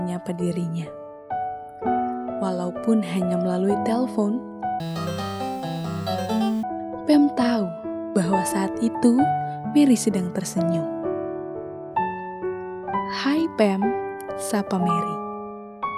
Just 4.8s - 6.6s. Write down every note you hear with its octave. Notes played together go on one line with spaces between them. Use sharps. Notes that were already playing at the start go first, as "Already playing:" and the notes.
Already playing: E3
G2 D#5
C5
G3 D#5
C4
E3
G2
F#3 E5
C5
A3 A4
G4